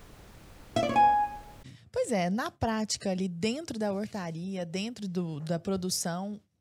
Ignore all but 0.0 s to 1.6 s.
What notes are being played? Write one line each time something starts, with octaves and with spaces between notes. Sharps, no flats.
E5
D5
C#5
G#5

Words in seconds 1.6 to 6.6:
Pois é, na prática, ali dentro da hortaria, dentro do- da produção,